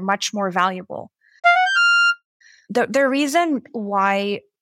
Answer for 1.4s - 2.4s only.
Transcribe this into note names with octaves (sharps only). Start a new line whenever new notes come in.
F5
F#5
G6
F6